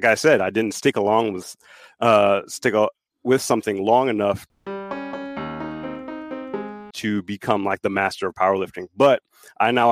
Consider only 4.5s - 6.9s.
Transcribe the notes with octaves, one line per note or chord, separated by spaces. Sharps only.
G3
C#4
C#4
D#2
D#4
C4
D#4
C4
G#3